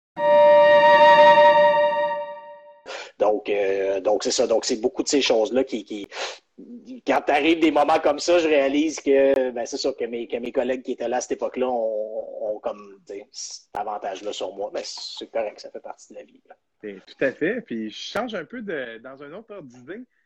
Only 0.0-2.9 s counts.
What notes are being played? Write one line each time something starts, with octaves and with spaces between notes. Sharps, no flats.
D5 A#5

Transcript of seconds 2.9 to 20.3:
Donc, euh, donc c'est ça. Donc, c'est beaucoup de ces choses-là qui, qui quand t'arrives des moments comme ça, je réalise que ben, c'est sûr que mes, que mes collègues qui étaient là à cette époque-là ont, comme cet avantage-là sur moi. Ben, c'est correct, ça fait partie de la vie. Tout à fait. Puis je change un peu de, dans un autre ordre d'idée.